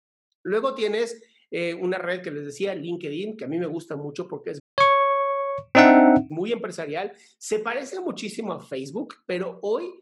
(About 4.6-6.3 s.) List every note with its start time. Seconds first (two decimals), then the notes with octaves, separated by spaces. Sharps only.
4.78 C#5 C#6
5.75 C4 D4 D#4 E5 F#5